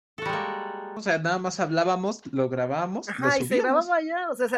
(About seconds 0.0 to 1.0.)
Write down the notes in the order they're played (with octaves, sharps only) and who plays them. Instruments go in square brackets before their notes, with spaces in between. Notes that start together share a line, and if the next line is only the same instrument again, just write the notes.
[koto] A4
F#4
G3
G#3
A#3